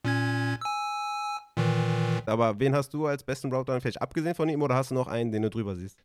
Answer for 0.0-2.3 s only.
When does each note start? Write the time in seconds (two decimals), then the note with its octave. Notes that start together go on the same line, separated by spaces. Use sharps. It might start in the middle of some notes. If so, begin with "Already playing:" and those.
0.05 A#2 C#4 G#6
0.61 G#5 E6
1.57 A#2 D#3 E3